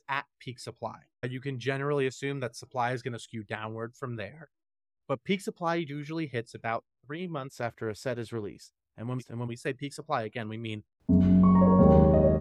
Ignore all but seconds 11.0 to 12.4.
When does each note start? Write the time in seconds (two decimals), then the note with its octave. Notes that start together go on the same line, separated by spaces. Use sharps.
11.09 F#1 F#2 C#3
11.43 C#6
11.55 A#5
11.61 C#5
11.67 A#4
11.79 D#2 C#3 G#3 C#4 C#5
12.14 D#5
12.24 C#5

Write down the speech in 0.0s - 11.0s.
at peak supply. You can generally assume that supply is going to skew downward from there. But peak supply usually hits about three months after a set is released. And when, and when we say peak supply, again, we mean